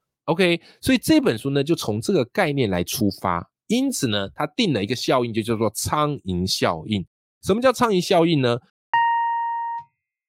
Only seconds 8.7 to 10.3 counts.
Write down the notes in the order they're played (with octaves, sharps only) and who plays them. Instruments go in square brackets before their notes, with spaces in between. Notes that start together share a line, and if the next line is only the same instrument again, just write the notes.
[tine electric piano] A#5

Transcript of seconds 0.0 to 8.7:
OK，所以这本书呢，就从这个概念来出发，因此呢，它定了一个效应，就叫做苍蝇效应。什么叫苍蝇效应呢？